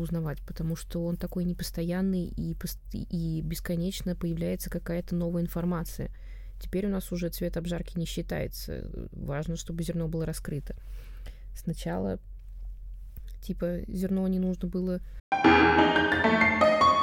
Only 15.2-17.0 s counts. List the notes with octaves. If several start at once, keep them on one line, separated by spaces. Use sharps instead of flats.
G5
E2
E2
D#4
G6
A6
A3
C7
D#5
C#6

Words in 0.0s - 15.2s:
узнавать, потому что он такой непостоянный и, и бесконечно появляется какая-то новая информация. Теперь у нас уже цвет обжарки не считается. Важно, чтобы зерно было раскрыто. Сначала, типа, зерно не нужно было